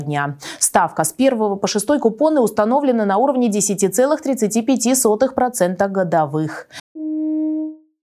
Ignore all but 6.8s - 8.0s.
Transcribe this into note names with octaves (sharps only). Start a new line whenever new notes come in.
D#4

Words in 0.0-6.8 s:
дня. Ставка с 1 по 6 купоны установлена на уровне 10,35% годовых.